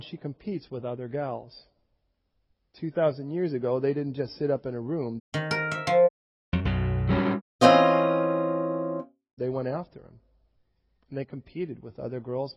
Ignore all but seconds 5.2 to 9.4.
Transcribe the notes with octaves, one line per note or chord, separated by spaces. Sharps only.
D#3
A#4
E5
F3
F2 F#3
B1 F#2 B2
F#3 G3 C#4
E3 C4 C#4 F4 D#5